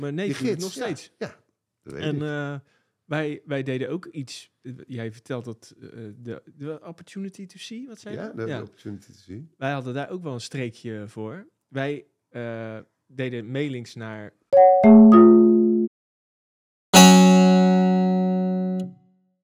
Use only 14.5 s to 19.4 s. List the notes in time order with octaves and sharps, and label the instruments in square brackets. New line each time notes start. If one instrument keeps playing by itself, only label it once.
[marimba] C#5 F#5
A3 G#4 E5
F4 D#6
[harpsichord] F#3 C#4 C#5